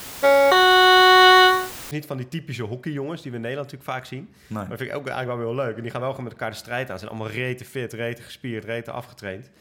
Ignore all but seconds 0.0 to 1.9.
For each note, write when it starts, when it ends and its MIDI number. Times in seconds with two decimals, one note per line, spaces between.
0.23 0.47 61
0.52 1.68 66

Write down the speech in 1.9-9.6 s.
Niet van die typische hockeyjongens die we in Nederland natuurlijk vaak zien. Nee. Maar dat vind ik ook eigenlijk wel heel leuk. En die gaan wel gewoon met elkaar de strijd aan. Ze zijn allemaal rete fit, rete gespierd, rete afgetraind.